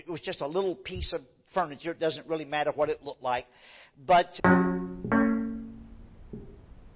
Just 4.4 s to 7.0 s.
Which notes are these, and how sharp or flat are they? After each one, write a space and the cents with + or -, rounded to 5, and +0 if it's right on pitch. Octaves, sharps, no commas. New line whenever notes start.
F#3 -45 C#4 -30 F#4 +15
A3 +45 C#4 +0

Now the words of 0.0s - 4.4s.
It was just a little piece of furniture. It doesn't really matter what it looked like. But